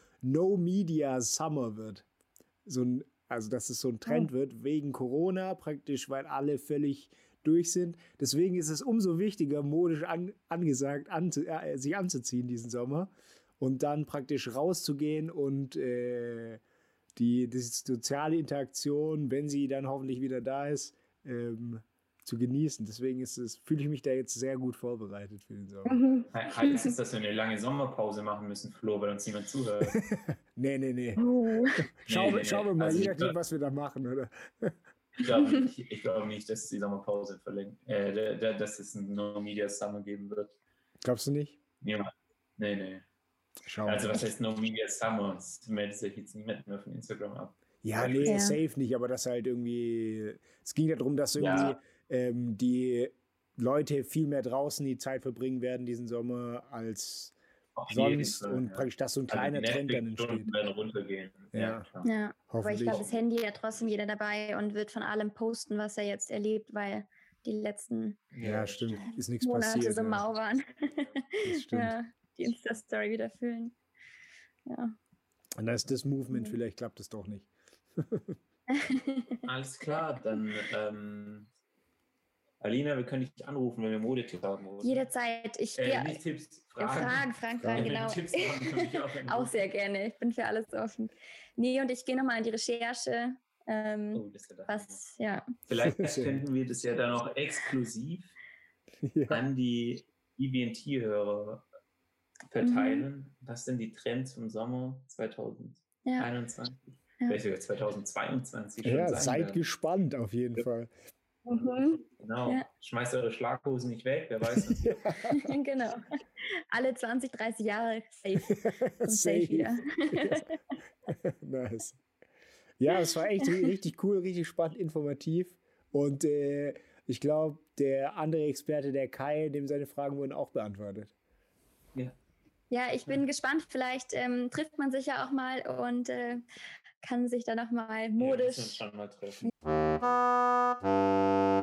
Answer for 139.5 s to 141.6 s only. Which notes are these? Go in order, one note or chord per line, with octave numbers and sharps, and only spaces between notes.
D#2
B3
G2